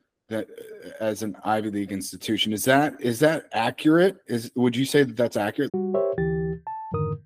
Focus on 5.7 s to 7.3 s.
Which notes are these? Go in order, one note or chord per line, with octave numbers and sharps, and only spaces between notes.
G3 F#4
G4 A#4 C5 C#5 E5
D2 E3 G4 A6
A5
F2 G#2 D3 D#3 A#4 D#6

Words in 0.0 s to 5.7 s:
that uh, as an Ivy League institution. Is that is that accurate? Is would you say that that's accurate?